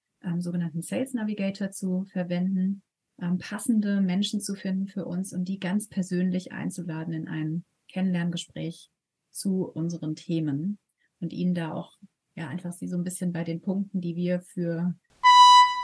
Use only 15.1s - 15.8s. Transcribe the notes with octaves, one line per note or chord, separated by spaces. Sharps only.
B5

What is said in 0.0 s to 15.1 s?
ähm, sogenannten Sales Navigator zu verwenden ähm, passende Menschen zu finden für uns und die ganz persönlich einzuladen in ein Kennenlerngespräch zu unseren Themen und ihnen da auch ja einfach sie so ein bisschen bei den Punkten, die wir für